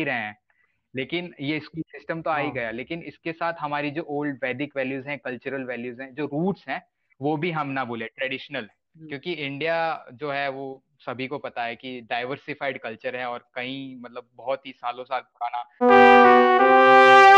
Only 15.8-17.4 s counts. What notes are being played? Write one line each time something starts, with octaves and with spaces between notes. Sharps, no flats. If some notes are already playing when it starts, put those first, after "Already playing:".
Already playing: B3
G4
F#4
C4 G4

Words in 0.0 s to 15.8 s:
ही रहे हैं। लेकिन ये स्कूल सिस्टम तो आ ही हाँ। गया। लेकिन इसके साथ हमारी जो ओल्ड वैदिक वैल्यूज़ हैं कल्चरल वैल्यूज़ हैं जो रूट्स हैं वो भी हम ना बोले ट्रेडिशनल हम्म। क्योंकि इंडिया जो है वो सभी को पता है कि डाइवर्सिफाइड कल्चर है और कई मतलब बहुत ही सालों साल पुराना